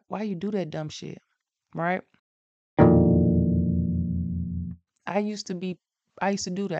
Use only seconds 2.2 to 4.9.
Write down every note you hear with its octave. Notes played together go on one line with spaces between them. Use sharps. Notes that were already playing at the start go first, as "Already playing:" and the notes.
E1 F2 A#2 D#3